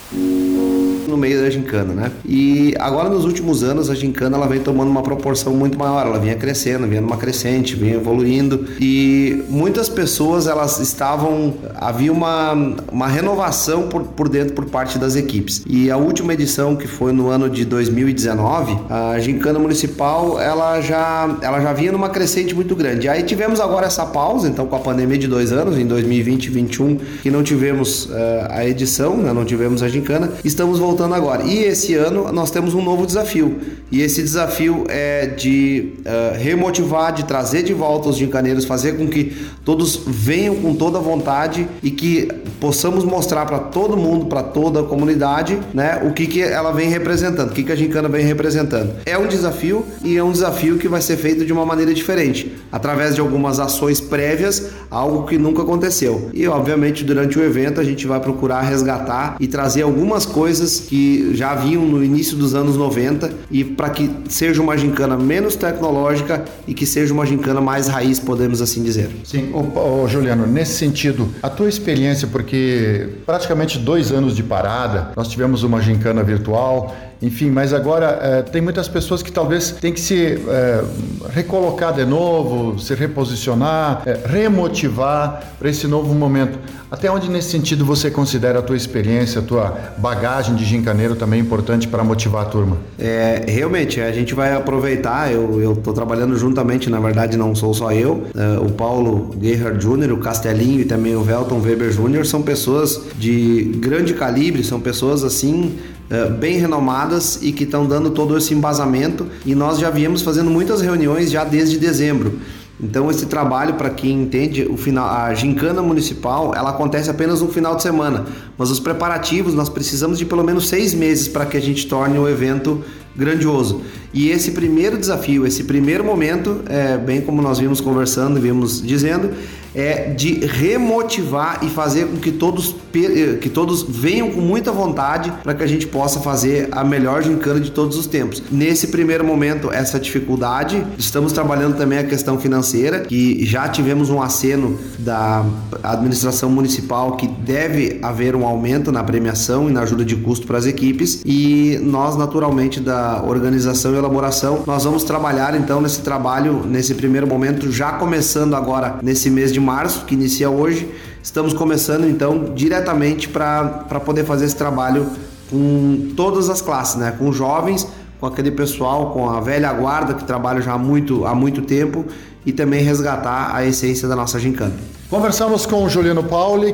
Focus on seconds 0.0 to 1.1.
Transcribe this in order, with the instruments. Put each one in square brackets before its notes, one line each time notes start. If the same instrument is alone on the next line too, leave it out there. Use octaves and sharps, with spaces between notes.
[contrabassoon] F#2 [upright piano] A#2
[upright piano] A#3 C#4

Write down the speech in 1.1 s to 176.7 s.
no meio da gincana, né? E agora nos últimos anos a gincana ela vem tomando uma proporção muito maior, ela vinha crescendo, vinha numa crescente, vinha evoluindo e muitas pessoas elas estavam havia uma, uma renovação por, por dentro por parte das equipes. E a última edição que foi no ano de 2019, a gincana municipal ela já ela já vinha numa crescente muito grande. Aí tivemos agora essa pausa, então com a pandemia de dois anos, em 2020 e 2021, que não tivemos uh, a edição, né, não tivemos a gincana, estamos voltando agora. E esse ano nós temos um novo desafio. E esse desafio é de uh, remotivar, de trazer de volta os gincaneiros, fazer com que todos venham com toda vontade e que possamos mostrar para todo mundo, para toda a comunidade, né, o que, que ela vem representando, o que, que a gincana vem representando. É um desafio e é um desafio que vai ser feito de uma maneira diferente, através de algumas ações prévias, algo que nunca aconteceu. E obviamente durante o evento a gente vai procurar resgatar e trazer algumas coisas que já vinham no início dos anos 90 e para que seja uma gincana menos tecnológica e que seja uma gincana mais raiz, podemos assim dizer. Sim, ô, Juliano, nesse sentido, a tua experiência, porque praticamente dois anos de parada, nós tivemos uma gincana virtual enfim, mas agora é, tem muitas pessoas que talvez tem que se é, recolocar de novo, se reposicionar, é, remotivar para esse novo momento. Até onde nesse sentido você considera a tua experiência, a tua bagagem de gincaneiro também importante para motivar a turma? É, realmente, a gente vai aproveitar, eu estou trabalhando juntamente, na verdade não sou só eu, o Paulo Guerra Júnior, o Castelinho e também o Velton Weber Júnior são pessoas de grande calibre, são pessoas assim eh, bem renomadas e que estão dando todo esse embasamento. E nós já viemos fazendo muitas reuniões já desde dezembro. Então esse trabalho, para quem entende, o final, a gincana municipal, ela acontece apenas no final de semana, mas os preparativos nós precisamos de pelo menos seis meses para que a gente torne o evento grandioso. E esse primeiro desafio, esse primeiro momento, é, bem como nós vimos conversando, vimos dizendo, é de remotivar e fazer com que todos, eh, que todos venham com muita vontade para que a gente possa fazer a melhor gincana de todos os tempos. Nesse primeiro momento, essa dificuldade, estamos trabalhando também a questão financeira, que já tivemos um aceno da administração municipal que deve haver um aumento na premiação e na ajuda de custo para as equipes e nós naturalmente da organização e elaboração, nós vamos trabalhar então nesse trabalho nesse primeiro momento já começando agora nesse mês de de março, que inicia hoje. Estamos começando então diretamente para poder fazer esse trabalho com todas as classes, né? com jovens, com aquele pessoal, com a velha guarda que trabalha já há muito, há muito tempo e também resgatar a essência da nossa gincana. Conversamos com o Juliano Pauli,